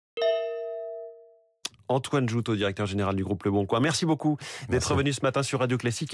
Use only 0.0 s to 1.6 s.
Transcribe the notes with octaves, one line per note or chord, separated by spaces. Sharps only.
A#4 E5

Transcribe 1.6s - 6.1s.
Antoine Joutot, directeur général du groupe Le Bon Coin. Merci beaucoup d'être venu ce matin sur Radio Classique.